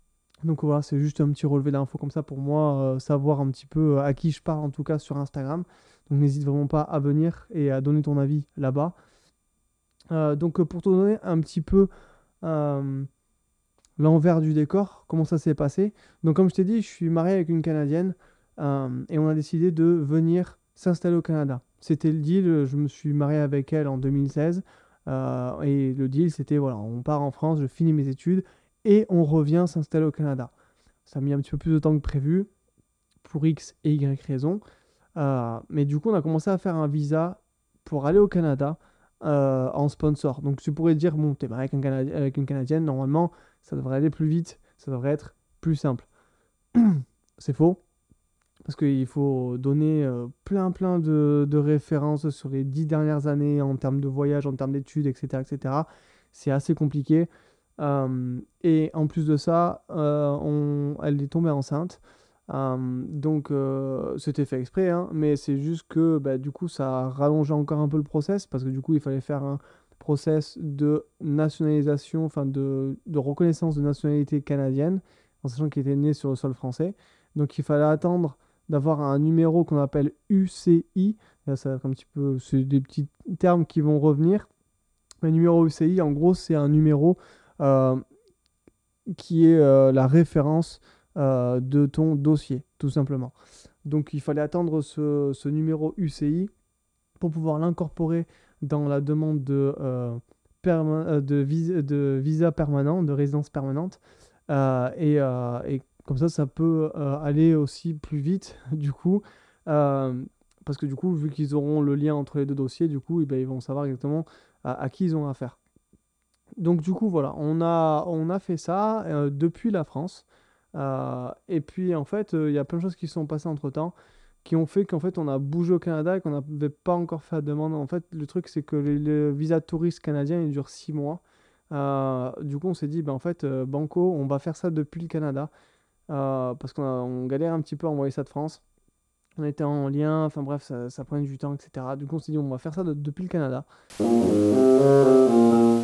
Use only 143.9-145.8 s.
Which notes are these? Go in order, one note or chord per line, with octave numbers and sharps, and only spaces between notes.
G#2
A#2
F#2
G#2
C3
C#3
C3
A#2
A#2